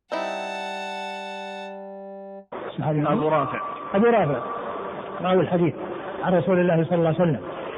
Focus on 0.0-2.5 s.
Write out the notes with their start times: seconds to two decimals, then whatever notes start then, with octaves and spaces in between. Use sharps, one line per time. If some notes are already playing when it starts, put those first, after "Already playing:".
0.12 G3 C4 D#4 E4 F#5 A5